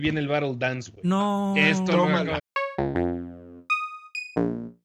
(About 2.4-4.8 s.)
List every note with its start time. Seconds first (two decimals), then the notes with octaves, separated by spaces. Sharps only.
2.56 C#5
2.78 C#2
2.95 F2
3.70 D#6
4.15 D#7
4.36 A#1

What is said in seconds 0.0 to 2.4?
bien el Battle Dance, güey. No. Esto es lo acabo